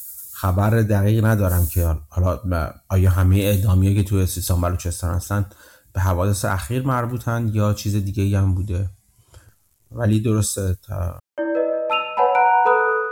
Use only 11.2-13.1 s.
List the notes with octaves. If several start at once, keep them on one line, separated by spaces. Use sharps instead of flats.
E4 D5
B4 D#5
A5 E6 D#7 F7
B4 C#5 F#5 G#5 A5 B5
F#5 A#5 F#6 D7
A4 B4 B5 D#6 F#6